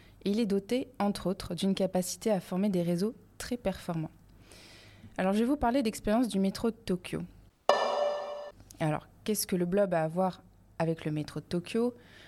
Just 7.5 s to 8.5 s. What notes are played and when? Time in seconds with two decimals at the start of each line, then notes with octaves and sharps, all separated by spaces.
7.69 D5 B5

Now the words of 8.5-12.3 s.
Alors, qu'est-ce que le blob a à voir avec le métro de Tokyo?